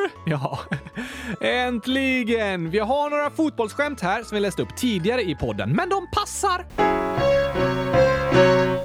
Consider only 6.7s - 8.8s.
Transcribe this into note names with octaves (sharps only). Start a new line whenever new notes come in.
F#3 C#4 E4 G#4
C#2 C#5
C3 F#3 C#5
C#2 C5
C3 F#3 C#5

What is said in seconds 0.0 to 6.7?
Ja, äntligen! Vi har några fotbollsskämt här som vi läste upp tidigare i podden, men de passar